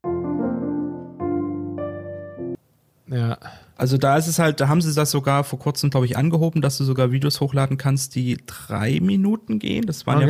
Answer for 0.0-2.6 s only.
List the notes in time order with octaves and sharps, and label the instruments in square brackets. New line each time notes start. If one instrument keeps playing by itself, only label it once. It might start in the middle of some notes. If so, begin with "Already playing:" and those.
[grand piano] F2 C3 F3 F4
D4
A#3
C4
D4
G2 D3 F3 F4
D5
C3 F3